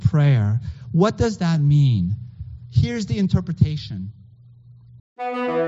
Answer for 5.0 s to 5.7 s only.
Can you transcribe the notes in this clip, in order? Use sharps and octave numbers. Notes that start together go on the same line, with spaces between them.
B3
B3
E3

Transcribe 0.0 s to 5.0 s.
prayer. What does that mean? Here's the interpretation